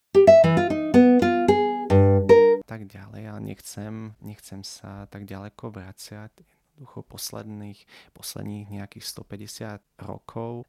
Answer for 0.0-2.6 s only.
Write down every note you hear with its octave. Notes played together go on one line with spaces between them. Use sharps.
G4
E5
E3
F4
D#4
B3
F4
G#4
G2
A#4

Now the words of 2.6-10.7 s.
tak ďalej. Ale nechcem, nechcem sa tak ďaleko vraciať jednoducho posledných, posledných nejakých 150 rokov,